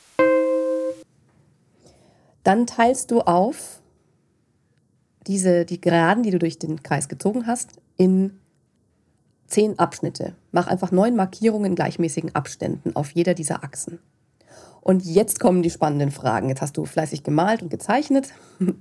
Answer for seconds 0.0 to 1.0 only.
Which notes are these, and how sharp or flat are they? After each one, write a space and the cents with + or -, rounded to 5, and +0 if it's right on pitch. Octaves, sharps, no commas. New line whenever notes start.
D#4 +40 C5 -5